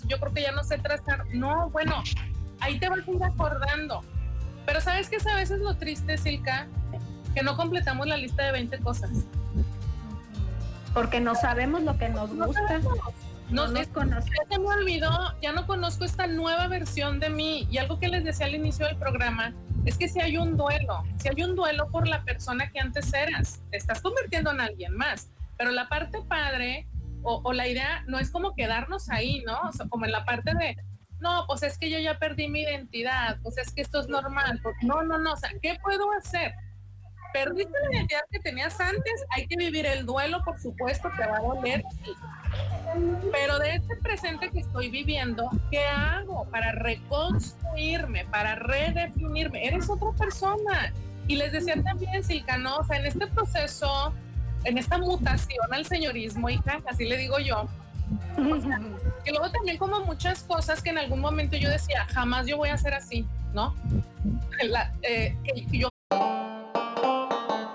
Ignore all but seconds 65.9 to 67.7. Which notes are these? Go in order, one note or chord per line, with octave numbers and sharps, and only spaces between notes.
G3
A3
A#3
A#3
C4
A#3
A3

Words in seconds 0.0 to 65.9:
yo creo que ya no sé trazar. No, bueno, ahí te vas a ir acordando. Pero ¿sabes qué es a veces lo triste, Silka? Que no completamos la lista de 20 cosas. Porque no sabemos lo que nos gusta. No, nos conocemos. Ya se me olvidó, ya no conozco esta nueva versión de mí. Y algo que les decía al inicio del programa, es que si hay un duelo, si hay un duelo por la persona que antes eras, te estás convirtiendo en alguien más, pero la parte padre o, la idea no es como quedarnos ahí, ¿no? O sea, como en la parte de, no, pues es que yo ya perdí mi identidad, pues es que esto es normal, pues no, no, no, o sea, ¿qué puedo hacer? Perdiste la identidad que tenías antes, hay que vivir el duelo, por supuesto, te va a doler, sí. Pero de este presente que estoy viviendo, ¿qué hago para reconstruirme, para redefinirme? Eres otra persona. Y les decía también, Silka, ¿no? O sea, en este proceso, en esta mutación al señorismo, hija, así le digo yo, que luego también como muchas cosas que en algún momento yo decía, jamás yo voy a ser así, ¿no? Eh, yo